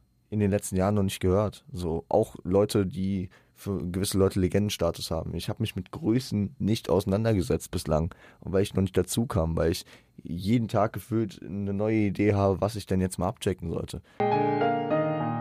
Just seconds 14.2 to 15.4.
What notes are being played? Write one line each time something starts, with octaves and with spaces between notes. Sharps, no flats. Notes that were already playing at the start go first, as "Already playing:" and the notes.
Already playing: A#2 G#3 G5
D3 G#5
A#3 F5
D#3 D#5
A#2